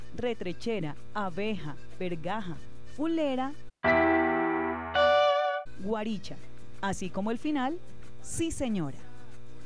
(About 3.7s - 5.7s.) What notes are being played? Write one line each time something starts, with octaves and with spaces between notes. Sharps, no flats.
E2 E4 G4 E5 B6
D5 F#5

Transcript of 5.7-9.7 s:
guaricha, así como el final, sí señora.